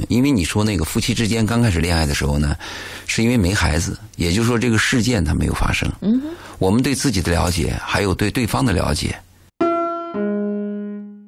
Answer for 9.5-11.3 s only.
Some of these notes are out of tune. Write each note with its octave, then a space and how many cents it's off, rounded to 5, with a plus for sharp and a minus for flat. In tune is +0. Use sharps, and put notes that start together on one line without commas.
E4 +45
G#3 -15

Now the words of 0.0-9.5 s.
因为你说那个夫妻之间刚开始恋爱的时候呢，是因为没孩子，也就是说这个事件它没有发生。嗯，我们对自己的了解，还有对对方的了解，